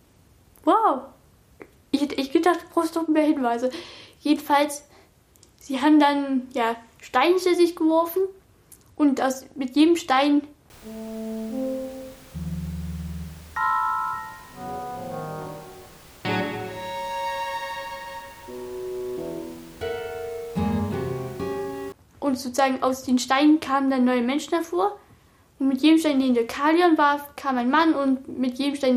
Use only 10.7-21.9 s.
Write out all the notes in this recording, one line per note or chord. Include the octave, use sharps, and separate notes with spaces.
A3
C4
D#2 D#3 F3
A5 B5 C6 E6 F6 A#6
E2 C#3 F#3 B3
A2 F3
D#3
G3
F#2 D4 F#4
A2 F#3 D4 G#4
C#5 A#5
B2
E2
A4 A#4 E5 F#5
E2 G2 G#3 A#3
C3 F#4 G4
C#4 G4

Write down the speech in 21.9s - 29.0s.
und sozusagen aus den Steinen kamen dann neue Menschen hervor Und mit jedem Stein, den der Kalion warf, kam ein Mann und mit jedem Stein,